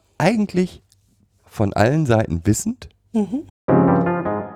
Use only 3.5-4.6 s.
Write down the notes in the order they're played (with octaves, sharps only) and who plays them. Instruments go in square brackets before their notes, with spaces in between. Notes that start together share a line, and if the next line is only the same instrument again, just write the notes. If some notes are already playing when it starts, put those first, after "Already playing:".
[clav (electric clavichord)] G#2 G#3 [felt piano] C#3 F3 C4 G4
[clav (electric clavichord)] G2 G3
F3 F4
G#2 G#3